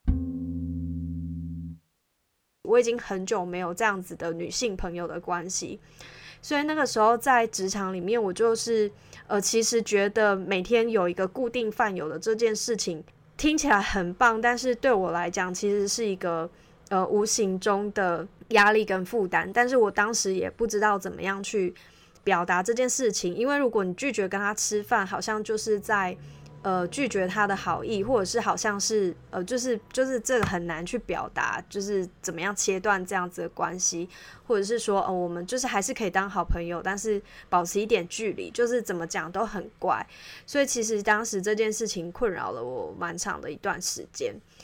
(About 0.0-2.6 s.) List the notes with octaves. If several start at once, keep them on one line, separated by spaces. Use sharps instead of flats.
E2 C4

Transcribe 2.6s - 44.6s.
我已经很久没有这样子的女性朋友的关系。所以那个时候在职场里面，我就是呃，其实觉得每天有一个固定饭友的这件事情听起来很棒，但是对我来讲其实是一个呃无形中的压力跟负担。但是我当时也不知道怎么样去表达这件事情，因为如果你拒绝跟他吃饭，好像就是在。呃，拒绝他的好意，或者是好像是呃，就是就是这个很难去表达，就是怎么样切断这样子的关系，或者是说，呃，我们就是还是可以当好朋友，但是保持一点距离，就是怎么讲都很怪。所以其实当时这件事情困扰了我蛮长的一段时间。